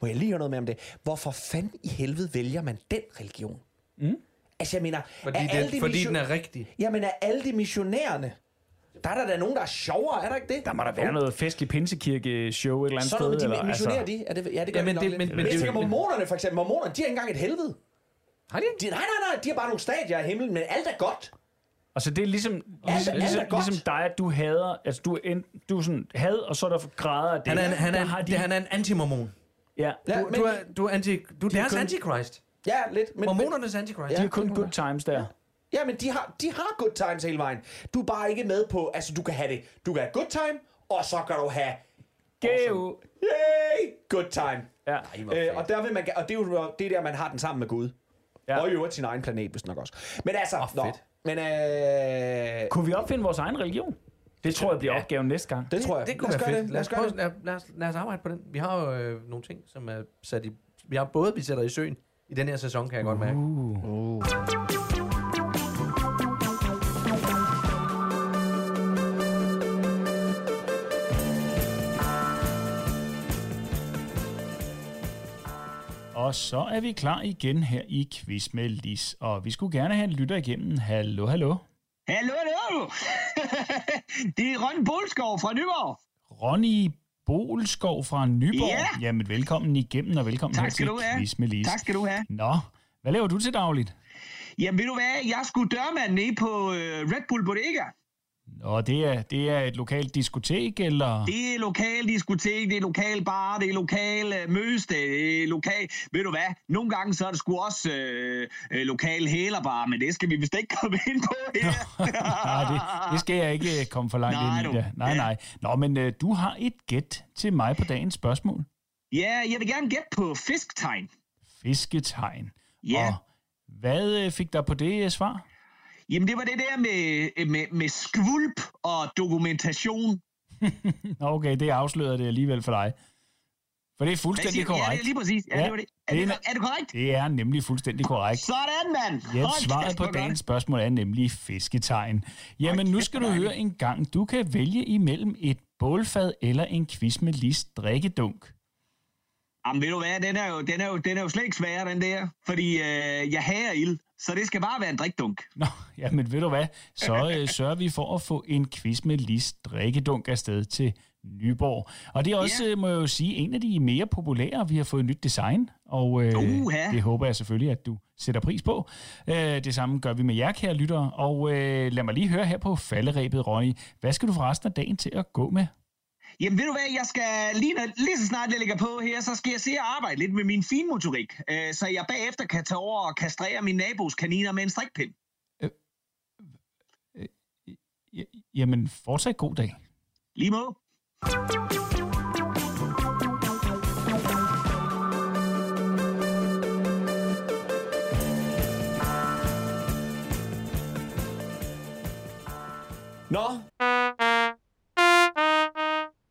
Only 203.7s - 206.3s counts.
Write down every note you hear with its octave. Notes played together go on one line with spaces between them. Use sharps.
B3
A#3
F4
D#4
D#4